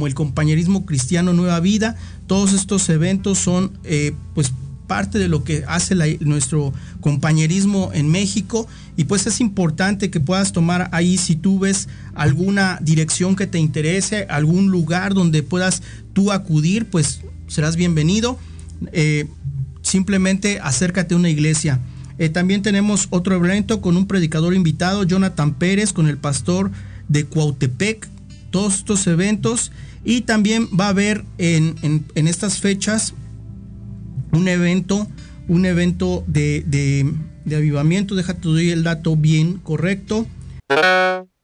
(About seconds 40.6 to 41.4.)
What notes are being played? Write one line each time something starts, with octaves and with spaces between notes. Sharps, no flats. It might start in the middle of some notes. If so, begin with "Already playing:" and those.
C#3
D#3
F#3